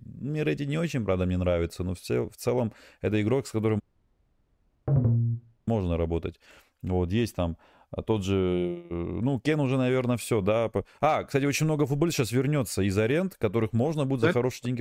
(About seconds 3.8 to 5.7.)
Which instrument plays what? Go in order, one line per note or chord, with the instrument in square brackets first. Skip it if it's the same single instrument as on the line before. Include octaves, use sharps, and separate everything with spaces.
[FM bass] C#3
B2
A#2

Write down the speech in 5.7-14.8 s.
можно работать. Вот, есть там а тот же, ну, Кен уже, наверное, все, да. А, кстати, очень много футболистов сейчас вернется из аренд, которых можно будет за хорошие деньги